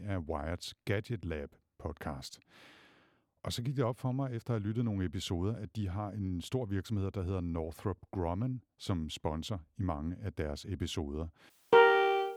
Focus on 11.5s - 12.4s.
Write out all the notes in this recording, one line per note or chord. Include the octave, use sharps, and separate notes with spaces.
G4 A#4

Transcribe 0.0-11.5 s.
er Wired's Gadget Lab podcast. Og så gik det op for mig, efter at have lyttet nogle episoder, at de har en stor virksomhed, der hedder Northrop Grumman, som sponsor i mange af deres episoder,